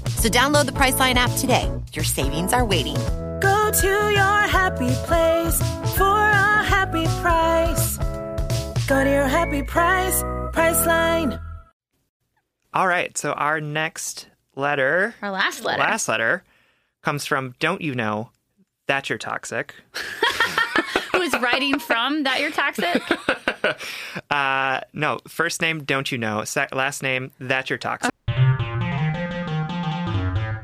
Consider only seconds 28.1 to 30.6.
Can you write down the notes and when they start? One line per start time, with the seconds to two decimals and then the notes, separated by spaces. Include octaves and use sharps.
28.28 A#2
28.37 C3
28.59 A#2
28.81 F3
28.92 C#3
28.98 D#3
29.14 F3
29.31 F3
29.47 D#3
29.69 F3
29.83 D#3
29.91 F3
30.07 A2
30.14 F#2
30.36 A2